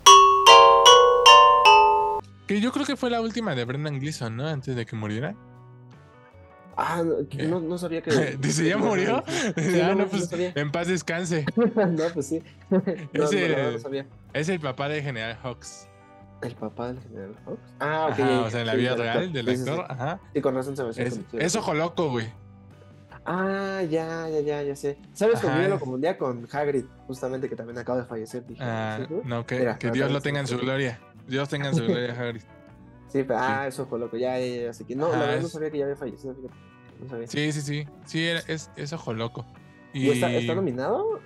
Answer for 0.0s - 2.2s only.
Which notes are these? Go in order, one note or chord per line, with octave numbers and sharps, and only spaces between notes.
G4 B5 C#6
A#4 C#5 E5 G5 A#5 C6
B4 B5 C#6
D5 F#5 A#5 C6
G#4 A5 B5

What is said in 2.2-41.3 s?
Que yo creo que fue la última de Brendan Gleeson, ¿no? Antes de que muriera. Ah, no, sabía que. Dice, ¿ya murió? Sí, ah, no, pues en paz descanse. no, pues sí. No, verdad no sabía. Es el papá de General Hawks. El papá del general Fox. Ah, ok. Ajá, o sea, en la sí, vida del real del actor. Ajá. Sí, con razón se me Es, es ojo loco, güey. Ah, ya, ya, ya, ya sé. ¿Sabes cómo yo lo confundía con Hagrid? Justamente que también acaba de fallecer. Dije, Ah, no, que, Mira, que Dios lo tenga en su gloria. Dios tenga en su gloria, Hagrid. Sí, pero, ah, eso fue loco. Ya, ya, ya. Así que no, Ajá, la verdad no sabía que ya había fallecido. No sabía. Sí, sí, sí. Sí, era- es, es ojo loco. ¿Y, está, está nominado?